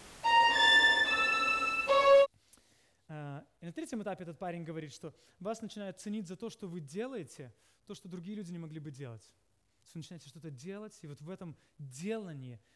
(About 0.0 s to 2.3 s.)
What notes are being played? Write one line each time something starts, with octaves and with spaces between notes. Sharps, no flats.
A#5
A6
E6
C#5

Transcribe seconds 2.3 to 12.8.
А, и на третьем этапе этот парень говорит, что вас начинают ценить за то, что вы делаете, то, что другие люди не могли бы делать. Вы начинаете что-то делать, и вот в этом делании